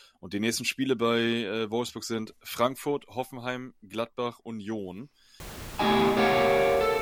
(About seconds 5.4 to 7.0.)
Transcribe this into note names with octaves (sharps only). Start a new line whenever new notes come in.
A3 B3 E4 G4 D#5 G#5
G4 A#4 C#5 D5 F5 F#5
A4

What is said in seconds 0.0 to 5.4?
Und die nächsten Spiele bei äh, Wolfsburg sind Frankfurt, Hoffenheim, Gladbach, Union.